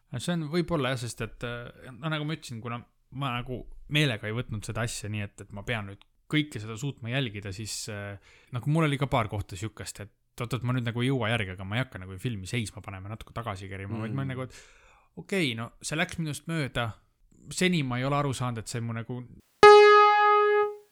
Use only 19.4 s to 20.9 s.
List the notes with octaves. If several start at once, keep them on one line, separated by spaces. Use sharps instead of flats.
G#4